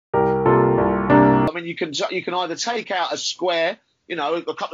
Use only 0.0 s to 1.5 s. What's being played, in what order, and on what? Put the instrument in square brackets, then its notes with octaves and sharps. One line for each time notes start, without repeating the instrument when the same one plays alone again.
[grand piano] C2 G4 A#4
C3 G3 A#3 F4 A4
C2
C3 G3 A#3 D4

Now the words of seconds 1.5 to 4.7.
I mean, you can you can either take out a square you know, a couple